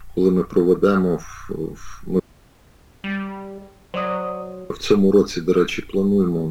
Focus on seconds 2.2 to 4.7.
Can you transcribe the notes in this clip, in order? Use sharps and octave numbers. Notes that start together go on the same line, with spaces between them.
G3
F#3 C5 D5 D#6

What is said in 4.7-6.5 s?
в цьому році, до речі, плануємо